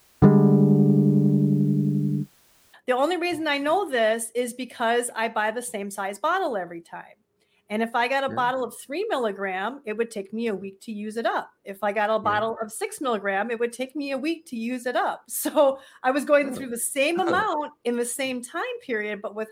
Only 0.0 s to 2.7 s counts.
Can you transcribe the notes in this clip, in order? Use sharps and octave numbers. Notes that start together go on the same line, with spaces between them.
D3 G3 G#3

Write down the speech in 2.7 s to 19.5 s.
The only reason I know this is because I buy the same size bottle every time. And if I got a yeah. bottle of three milligram, it would take me a week to use it up. If I got a yeah. bottle of six milligram, it would take me a week to use it up. So I was going through the same amount in the same time period, but with